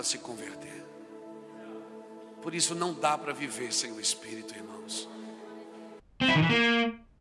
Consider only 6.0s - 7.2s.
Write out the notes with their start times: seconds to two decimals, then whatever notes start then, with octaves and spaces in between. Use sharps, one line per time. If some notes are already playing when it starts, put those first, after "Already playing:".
6.21 C4
6.28 E4
6.35 D#3
6.43 E3
6.50 A#3